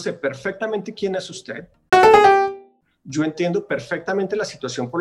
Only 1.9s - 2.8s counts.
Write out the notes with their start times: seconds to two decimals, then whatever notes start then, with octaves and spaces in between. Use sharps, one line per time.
1.92 F#4
2.03 A4
2.14 G#4
2.24 G4